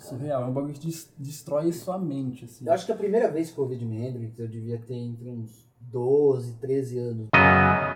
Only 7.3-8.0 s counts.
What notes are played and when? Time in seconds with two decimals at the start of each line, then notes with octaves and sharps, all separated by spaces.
7.33 F#2 C#3 F#3 B3 D#5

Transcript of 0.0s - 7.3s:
Surreal, é um bagulho que des- destrói sua mente, assim. Eu acho que a primeira vez que eu ouvi Jimi Hendrix, eu devia ter entre uns 12, 13 anos,